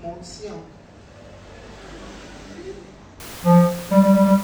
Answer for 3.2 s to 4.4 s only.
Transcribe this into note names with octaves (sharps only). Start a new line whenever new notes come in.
F3
G3
G3
G3
G3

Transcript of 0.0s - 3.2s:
Monte Sião.